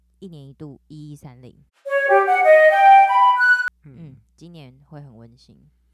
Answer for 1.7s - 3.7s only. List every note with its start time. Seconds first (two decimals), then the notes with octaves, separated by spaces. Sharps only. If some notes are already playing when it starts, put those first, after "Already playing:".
1.86 C#5
2.09 G4
2.27 F#5
2.45 D#5
2.71 G5
3.08 B5
3.38 F#6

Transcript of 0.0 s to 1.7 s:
一年一度一一三零，